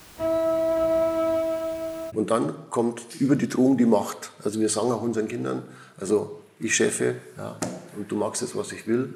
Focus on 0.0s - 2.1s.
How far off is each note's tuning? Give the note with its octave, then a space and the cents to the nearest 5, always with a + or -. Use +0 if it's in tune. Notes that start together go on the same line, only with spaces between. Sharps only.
E4 -25